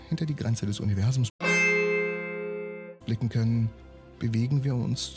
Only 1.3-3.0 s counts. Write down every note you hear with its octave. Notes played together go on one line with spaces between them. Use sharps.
F3 G#3 C5